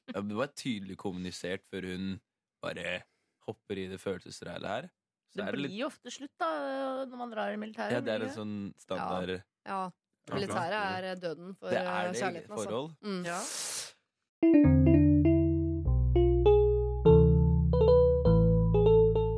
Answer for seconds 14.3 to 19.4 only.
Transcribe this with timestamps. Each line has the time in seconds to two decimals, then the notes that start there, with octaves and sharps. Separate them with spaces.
14.43 E4
14.54 D4
14.64 E2 D3 C4
14.86 E4
14.94 D4
15.25 E4
15.85 B1 B2
16.16 F4
16.46 G#4
17.05 D2 C3 E3 A4
17.73 B4
17.81 A4
17.88 B4
18.25 A1 A2 E3 B4
18.74 G#4
18.86 A4
19.15 A4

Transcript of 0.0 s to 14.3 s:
Ja, Det var tydelig kommunisert før hun bare hopper i det følelsesreilet her. Så Det er det blir litt jo ofte slutt da når man drar i militæret. Ja, det er en sånn standard ja. Militæret er døden for Det eh, er det i Forhold. Altså. forhold. Mm. Ja.